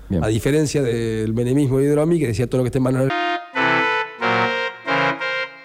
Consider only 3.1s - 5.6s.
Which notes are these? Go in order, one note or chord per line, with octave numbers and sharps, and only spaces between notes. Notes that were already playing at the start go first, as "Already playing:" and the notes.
Already playing: D#4 F4
C3 E3 A4 B4
A#2 F#3 A#4 C5
C#3 E3 A#4 C5
A#4 C5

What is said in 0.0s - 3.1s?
Bien. A diferencia del menemismo de Hidromi, que decía todo lo que esté en manos del